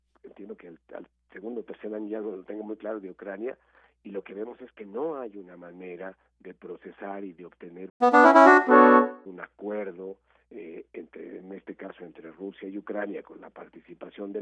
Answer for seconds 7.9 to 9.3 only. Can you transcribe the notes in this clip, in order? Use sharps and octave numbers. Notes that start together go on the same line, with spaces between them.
B3
B3 D4
C#4 E4
C#4 E4
D4 F#4
B3 D4 F#4 A4 C#5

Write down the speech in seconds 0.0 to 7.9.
entiendo que al, segundo o tercer año ya lo tengo muy claro de Ucrania, y lo que vemos es que no hay una manera de procesar y de obtener